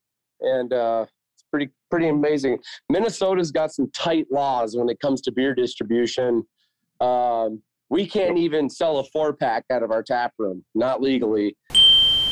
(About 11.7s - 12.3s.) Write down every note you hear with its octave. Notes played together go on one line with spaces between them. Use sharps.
G7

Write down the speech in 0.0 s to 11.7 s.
and uh, pretty pretty amazing. Minnesota's got some tight laws when it comes to beer distribution. Um, we can't even sell a four pack out of our tap room, not legally.